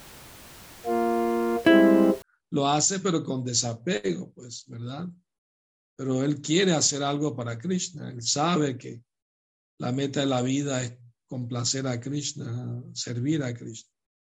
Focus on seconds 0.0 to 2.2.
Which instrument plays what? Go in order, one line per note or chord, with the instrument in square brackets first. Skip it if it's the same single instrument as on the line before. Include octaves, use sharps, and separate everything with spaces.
[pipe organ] A#3 F4
[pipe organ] G3 G#3 C4 [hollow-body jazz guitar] E4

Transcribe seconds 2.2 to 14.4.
lo hace pero con desapego, pues, ¿verdad? Pero él quiere hacer algo para Krishna, él sabe que la meta de la vida es complacer a Krishna, servir a Krishna.